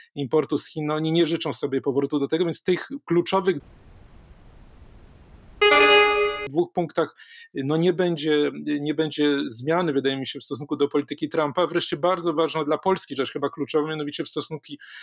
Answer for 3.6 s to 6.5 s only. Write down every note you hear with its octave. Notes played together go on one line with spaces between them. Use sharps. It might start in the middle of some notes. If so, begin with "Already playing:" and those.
G#4
D4
G#4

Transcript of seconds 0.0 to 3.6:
importu z Chin, no oni nie życzą sobie powrotu do tego, więc w tych kluczowych